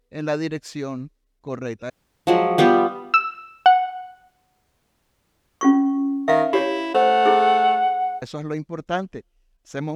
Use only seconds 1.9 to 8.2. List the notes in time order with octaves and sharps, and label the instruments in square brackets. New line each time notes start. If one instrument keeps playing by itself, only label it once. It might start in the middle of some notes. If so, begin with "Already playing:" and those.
[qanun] F3 F#3 G#3
G3 B3 F4 G5
[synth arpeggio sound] E6
F#5
[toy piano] C#4 F4 C#6
[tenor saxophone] D#3 [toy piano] E5 F5
[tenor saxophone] E4 [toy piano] G4 C#5
[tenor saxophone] A3 [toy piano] C5 [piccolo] F#5
[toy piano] E4 G#4